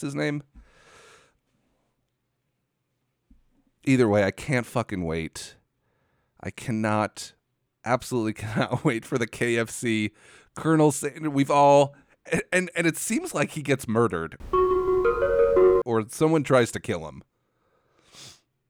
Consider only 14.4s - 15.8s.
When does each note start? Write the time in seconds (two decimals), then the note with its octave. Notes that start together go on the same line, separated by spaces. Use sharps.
14.53 F#4 C#6
14.71 F#4
14.87 F#4
15.05 A#4 F6
15.22 C#5
15.39 A#4
15.57 F#4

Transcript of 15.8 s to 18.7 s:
or someone tries to kill him.